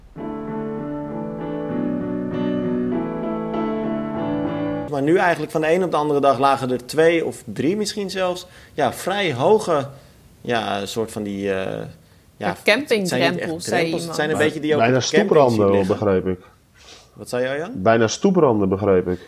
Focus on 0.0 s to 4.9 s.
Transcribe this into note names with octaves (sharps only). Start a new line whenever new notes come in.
D3 A3 E4
D3 A3 D4
D3 A3 D4
E3 A3 D4
E3 A3 D4
B2 F#3 D4
B2 F#3 D4
B2 F#3 D4
B2 F#3 D4
E3 A3 E4
E3 A3 E4
D3 A3 E4
D3 A3 E4
A2 E3 D4
A2 E3 D4